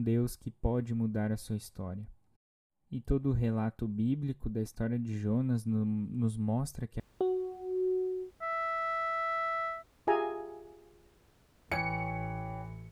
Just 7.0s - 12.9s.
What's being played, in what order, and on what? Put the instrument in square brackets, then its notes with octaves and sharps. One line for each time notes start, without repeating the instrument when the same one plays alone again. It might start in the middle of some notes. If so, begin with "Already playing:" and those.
[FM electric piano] F#4
[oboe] E5
[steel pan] F4 G4 G#4 E5 G#5 A#5
[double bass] A1 [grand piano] E3 [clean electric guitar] C#5 G5 [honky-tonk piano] C#7